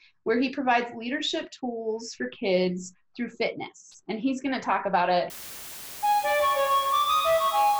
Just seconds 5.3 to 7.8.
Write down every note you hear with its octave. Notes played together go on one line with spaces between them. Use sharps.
G#5
D5
C#6
C#5
C#6
D6
D#6
E5
C#6
G#5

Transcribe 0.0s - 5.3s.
where he provides leadership tools for kids through fitness. And he's going to talk about it.